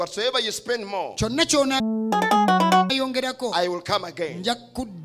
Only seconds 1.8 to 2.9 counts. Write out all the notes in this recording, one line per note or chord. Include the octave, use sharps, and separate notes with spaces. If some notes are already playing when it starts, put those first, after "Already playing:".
Already playing: A3
F#3 G#4
A4
A3 G#4
G#3
F#3 F#4
E4
F#4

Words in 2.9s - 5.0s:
I will come again.